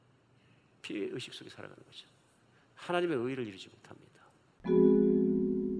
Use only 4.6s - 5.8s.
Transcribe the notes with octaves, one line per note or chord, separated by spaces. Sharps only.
F3 G#3 B3 C4 F#4 G#4